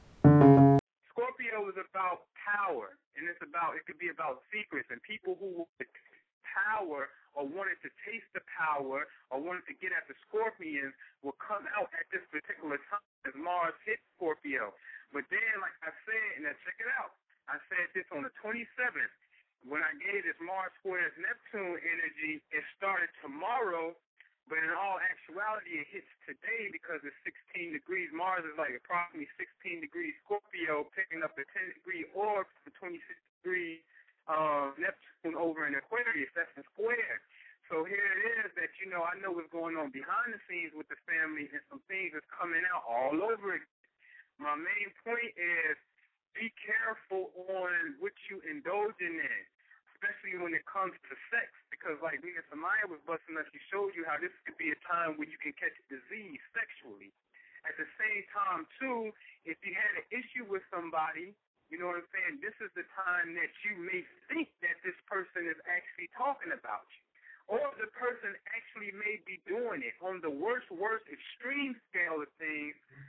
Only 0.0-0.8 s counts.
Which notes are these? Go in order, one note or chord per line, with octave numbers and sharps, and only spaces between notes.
D3
C#3
C#3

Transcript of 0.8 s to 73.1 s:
Scorpio is about power, and it's about it could be about secrets and people who power or wanted to taste the power or wanted to get at the Scorpions will come out at this particular time as Mars hits Scorpio. But then, like I said, and now check it out. I said this on the 27th. When I gave this Mars squares Neptune energy, it started tomorrow but in all actuality, it hits today because it's 16 degrees. Mars is like approximately 16 degrees Scorpio, picking up a 10 degree orb from 26 degrees uh, Neptune over in Aquarius. That's a square. So here it is that, you know, I know what's going on behind the scenes with the family and some things that's coming out all over it. My main point is be careful on what you indulge in especially when it comes to sex, because like Nina Samaya was busting us, she showed you how this could be a time when you can catch a disease sexually. At the same time, too, if you had an issue with somebody, you know what I'm saying, this is the time that you may think that this person is actually talking about you. Or the person actually may be doing it. On the worst, worst extreme scale of things,